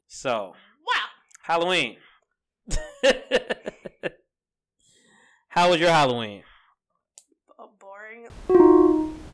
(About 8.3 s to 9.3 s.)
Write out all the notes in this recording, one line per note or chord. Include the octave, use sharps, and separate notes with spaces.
F#4
F4
D#4